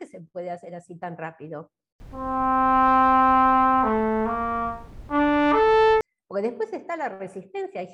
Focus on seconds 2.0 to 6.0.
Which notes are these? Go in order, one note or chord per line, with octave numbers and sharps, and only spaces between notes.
C4
A3
A#3
D4
A4